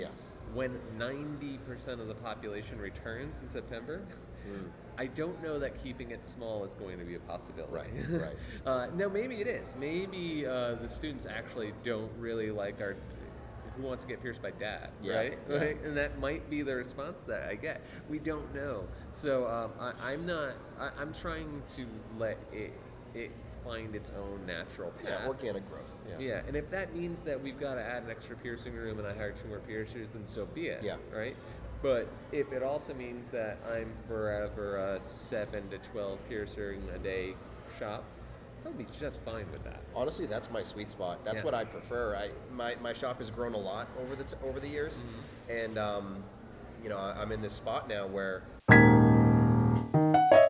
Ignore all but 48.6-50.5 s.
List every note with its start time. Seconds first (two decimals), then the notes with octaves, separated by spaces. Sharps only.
48.68 D#1 G#2 D#3 A#3 G#6 B6
49.94 D#3
50.14 F#5
50.32 C#5 D#5 E5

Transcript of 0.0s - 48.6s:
Yeah. When 90% of the population returns in September, I don't know that keeping it small is going to be a possibility. Right, right. uh, no, maybe it is. Maybe uh, the students actually don't really like our. Who wants to get pierced by dad? Yeah, right? yeah. Right? and that might be the response that I get. We don't know. So um, I, I'm not. I, I'm trying to let it it find its own natural path. Yeah, organic growth. Yeah. Yeah, and if that means that we've got to add an extra piercing room and I hire two more piercers, then so be it. Yeah. Right. But if it also means that I'm forever a seven to twelve piercing a day shop, I'll be just fine with that. Honestly, that's my sweet spot. That's Yeah. what I prefer. I my, my shop has grown a lot over the t- over the years, Mm-hmm. and um, you know I'm in this spot now where